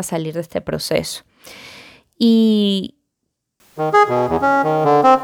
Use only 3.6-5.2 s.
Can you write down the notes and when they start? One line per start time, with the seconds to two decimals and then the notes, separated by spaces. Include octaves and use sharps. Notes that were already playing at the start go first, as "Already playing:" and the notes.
3.78 D#3
3.93 G#4
4.09 B2
4.29 E2
4.42 C#4
4.63 D#3
4.84 D3
5.03 C4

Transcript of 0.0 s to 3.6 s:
salir de este proceso. Y